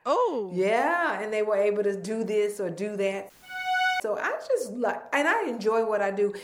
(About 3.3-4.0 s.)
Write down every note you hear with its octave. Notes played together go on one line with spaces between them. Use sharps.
F#5